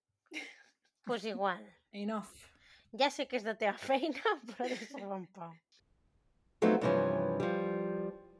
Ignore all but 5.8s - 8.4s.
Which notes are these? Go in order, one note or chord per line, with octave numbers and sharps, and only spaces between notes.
F3 F#3 A3 B3 C4 D#4
G2 C3 E3 F3 C#4
F3 G3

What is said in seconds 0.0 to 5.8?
Doncs pues igual. Enough. Ja sé que és de teva feina, però deixa'm en pau.